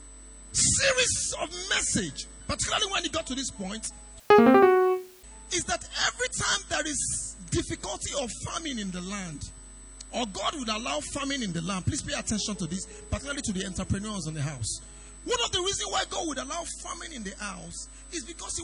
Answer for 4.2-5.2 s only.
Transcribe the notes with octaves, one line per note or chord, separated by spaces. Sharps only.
G#4
A#3
C4
G4
F#4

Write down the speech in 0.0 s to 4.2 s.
series of message, particularly when he got to this point,